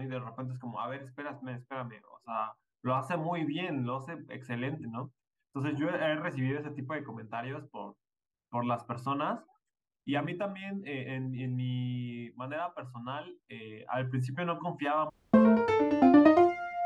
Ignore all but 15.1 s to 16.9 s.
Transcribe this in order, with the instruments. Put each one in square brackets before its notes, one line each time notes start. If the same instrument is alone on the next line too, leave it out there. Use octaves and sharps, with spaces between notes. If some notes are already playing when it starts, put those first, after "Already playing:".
[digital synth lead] A3 [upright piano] C5
[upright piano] A#4
A#4
A4
D4
D4
[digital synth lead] C4 [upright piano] F4
[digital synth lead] D4 [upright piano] D5
[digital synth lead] D#4 [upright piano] D#5
[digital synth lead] F4 [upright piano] F5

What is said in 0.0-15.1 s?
Y de repente es como, a ver, espérame, espérame, o sea, lo hace muy bien, lo hace excelente, ¿no? Entonces yo he recibido ese tipo de comentarios por, por las personas y a mí también eh, en, en, mi manera personal, eh, al principio no confiaba